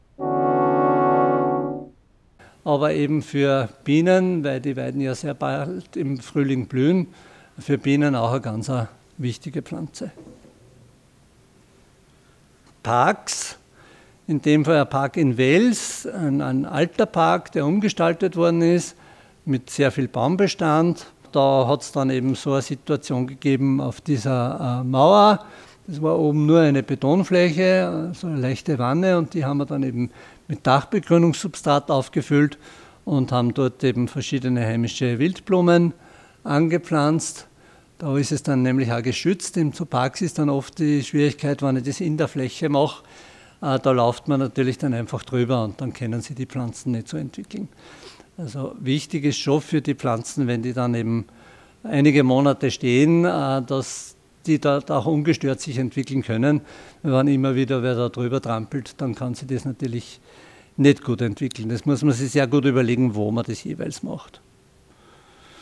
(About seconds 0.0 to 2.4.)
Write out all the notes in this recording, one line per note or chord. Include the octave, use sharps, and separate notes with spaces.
D3 E3 B3 C#4 D4 F#4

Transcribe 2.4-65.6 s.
aber eben für Bienen, weil die Weiden ja sehr bald im Frühling blühen, für Bienen auch eine ganz wichtige Pflanze. Parks, in dem Fall ein Park in Wels, ein, ein alter Park, der umgestaltet worden ist, mit sehr viel Baumbestand. Da hat es dann eben so eine Situation gegeben auf dieser äh, Mauer. Das war oben nur eine Betonfläche, so eine leichte Wanne und die haben wir dann eben mit Dachbegrünungssubstrat aufgefüllt und haben dort eben verschiedene heimische Wildblumen angepflanzt. Da ist es dann nämlich auch geschützt. Im Zooparks ist dann oft die Schwierigkeit, wenn ich das in der Fläche mache, äh, da läuft man natürlich dann einfach drüber und dann können sie die Pflanzen nicht so entwickeln. Also wichtig ist schon für die Pflanzen, wenn die dann eben einige Monate stehen, äh, dass die da auch ungestört sich entwickeln können. Wenn immer wieder wer da drüber trampelt, dann kann sich das natürlich nicht gut entwickeln. Das muss man sich sehr gut überlegen, wo man das jeweils macht.